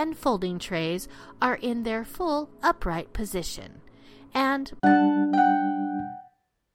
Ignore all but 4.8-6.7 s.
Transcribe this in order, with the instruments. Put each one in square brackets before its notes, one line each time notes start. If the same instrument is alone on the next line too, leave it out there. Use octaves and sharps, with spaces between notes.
[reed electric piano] G3 D4 [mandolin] F#5 A5
[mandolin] F#5 G5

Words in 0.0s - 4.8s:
and folding trays are in their full upright position. And